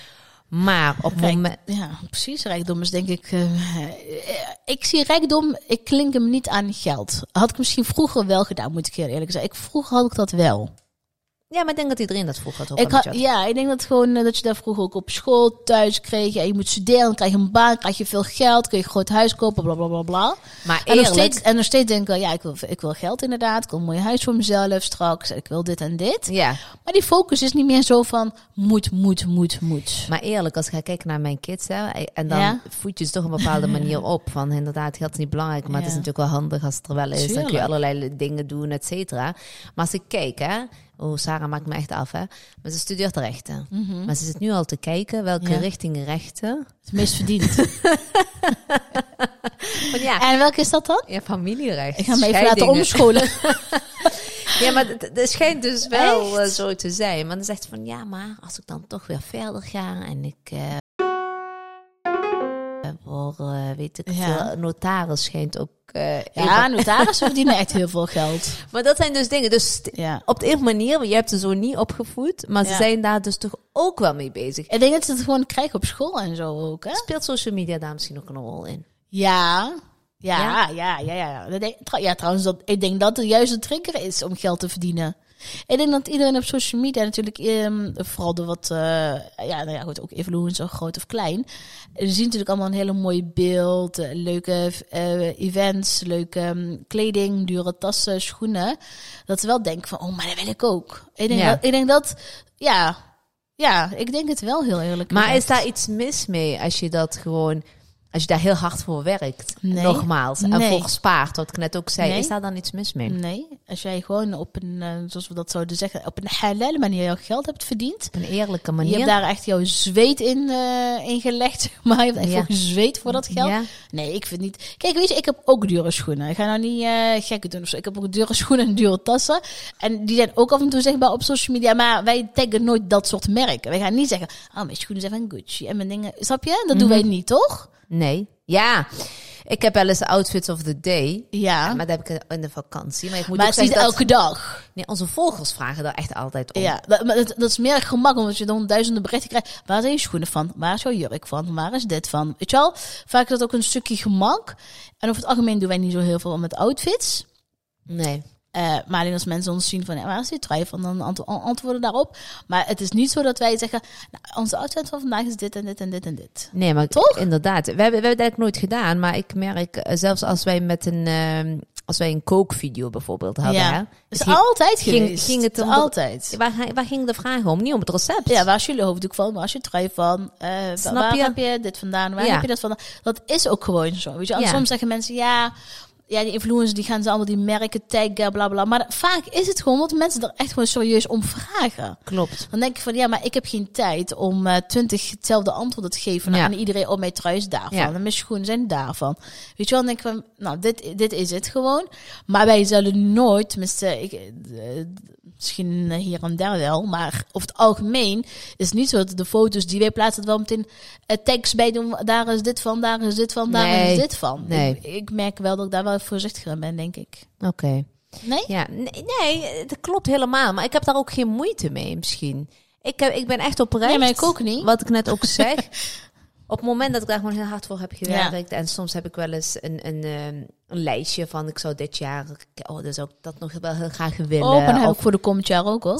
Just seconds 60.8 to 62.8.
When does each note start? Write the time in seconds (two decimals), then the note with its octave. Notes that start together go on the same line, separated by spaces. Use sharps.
60.99 F#4
62.05 F4
62.14 F#4
62.23 G#4
62.32 F#4
62.40 C4